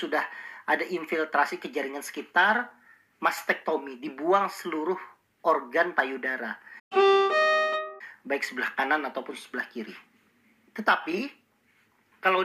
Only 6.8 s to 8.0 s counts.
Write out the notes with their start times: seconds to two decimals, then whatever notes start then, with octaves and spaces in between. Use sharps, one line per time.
6.93 G4
7.31 D#5